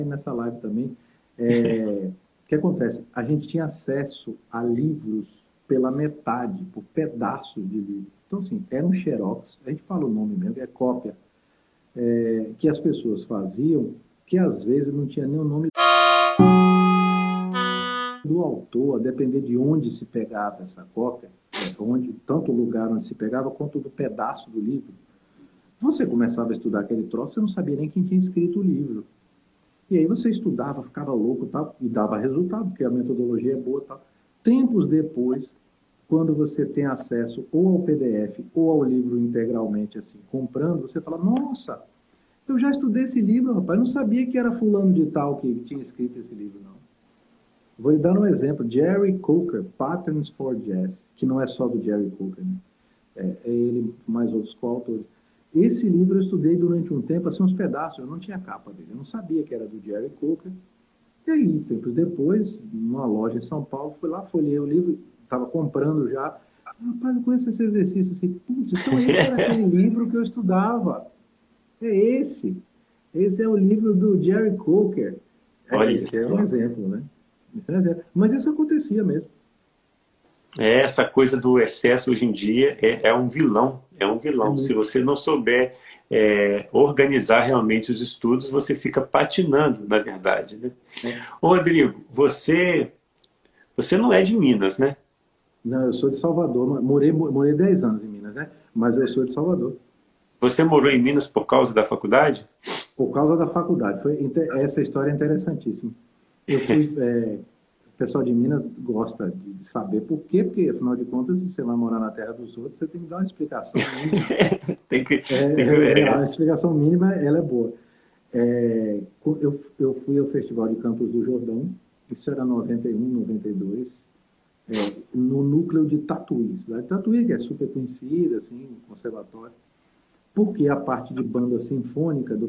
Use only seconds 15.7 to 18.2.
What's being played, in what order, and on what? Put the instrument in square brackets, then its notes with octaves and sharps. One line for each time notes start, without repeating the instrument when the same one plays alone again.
[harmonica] F4 C#5 D#5
[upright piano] F#3 [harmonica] G#4
[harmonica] B3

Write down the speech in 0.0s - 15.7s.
nessa live também. É, o que acontece? A gente tinha acesso a livros pela metade, por pedaços de livro. Então, assim, era um xerox, a gente fala o nome mesmo, é cópia, é, que as pessoas faziam, que às vezes não tinha nem o nome